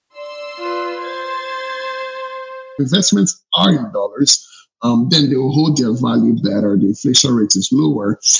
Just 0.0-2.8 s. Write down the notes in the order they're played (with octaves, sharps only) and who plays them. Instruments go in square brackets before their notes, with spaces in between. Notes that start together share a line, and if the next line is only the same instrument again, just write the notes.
[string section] D5 C6 E6
[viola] F4 B4
[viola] C5 [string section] C6 G#6 A6